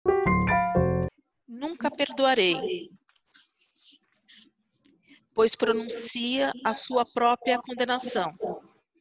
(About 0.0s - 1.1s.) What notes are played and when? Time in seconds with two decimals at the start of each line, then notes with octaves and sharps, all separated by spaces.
0.06 F#4 G4
0.26 D1 C6 C7
0.47 F5 B5 A6 D7
0.75 F1 F#4 C5